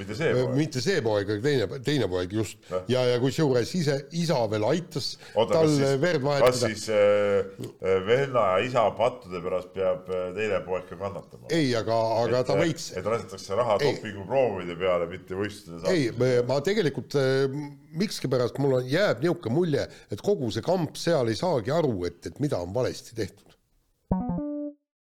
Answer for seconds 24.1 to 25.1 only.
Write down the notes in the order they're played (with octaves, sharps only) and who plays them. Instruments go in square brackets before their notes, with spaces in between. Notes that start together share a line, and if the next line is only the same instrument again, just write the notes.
[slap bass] F#3
B3
F3
D4